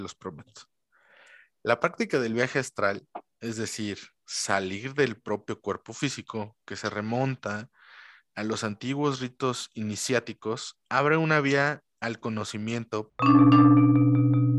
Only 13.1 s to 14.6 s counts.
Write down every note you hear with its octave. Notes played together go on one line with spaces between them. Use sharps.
B2 C#4
D4
B2
D4
B2
B2
B2
B2
B2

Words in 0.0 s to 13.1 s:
los prometo. La práctica del viaje astral, es decir, salir del propio cuerpo físico que se remonta a los antiguos ritos iniciáticos, abre una vía al conocimiento